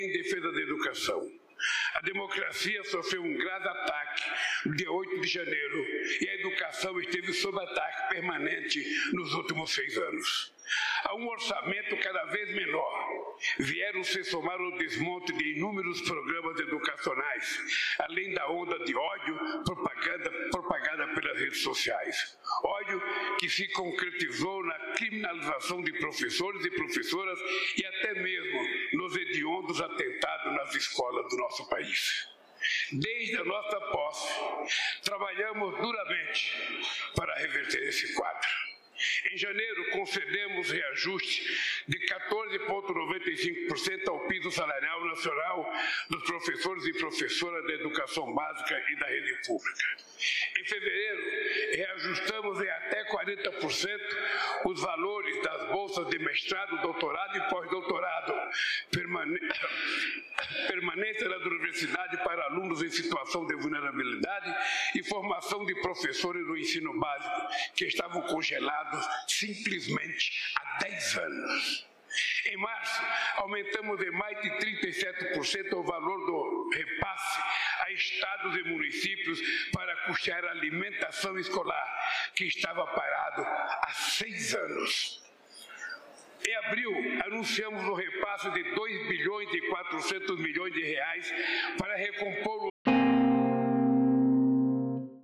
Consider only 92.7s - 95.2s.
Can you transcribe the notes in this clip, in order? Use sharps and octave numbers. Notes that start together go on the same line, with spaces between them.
C3 A#3 C4 G#5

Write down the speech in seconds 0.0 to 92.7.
em defesa da educação. A democracia sofreu um grave ataque no dia 8 de janeiro e a educação esteve sob ataque permanente nos últimos seis anos. A um orçamento cada vez menor, vieram se somar o desmonte de inúmeros programas educacionais, além da onda de ódio propaganda, propagada pelas redes sociais. Ódio que se concretizou na criminalização de professores e professoras e até mesmo nos hediondos atentados nas escolas do nosso país. Desde a nossa posse, trabalhamos duramente para reverter esse quadro. Em janeiro, concedemos reajuste de 14,95% ao piso salarial nacional dos professores e professoras da educação básica e da rede pública. Em fevereiro, reajustamos em até 40% os valores das bolsas de mestrado, doutorado e pós-doutorado, permanência na universidade para alunos em situação de vulnerabilidade e formação de professores do ensino básico que estavam congelados simplesmente há 10 anos. Em março, aumentamos em mais de 37% o valor do repasse a estados e municípios para custear a alimentação escolar, que estava parado há seis anos. Em abril, anunciamos o repasse de 2 bilhões e 400 milhões de reais para recompor o